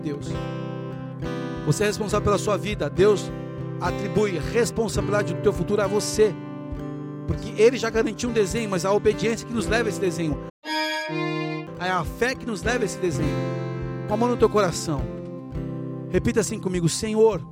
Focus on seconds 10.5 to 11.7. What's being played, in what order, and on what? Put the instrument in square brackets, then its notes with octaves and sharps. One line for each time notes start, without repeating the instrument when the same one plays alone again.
[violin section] D#4 G#6 D7
[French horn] D#3 [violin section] F4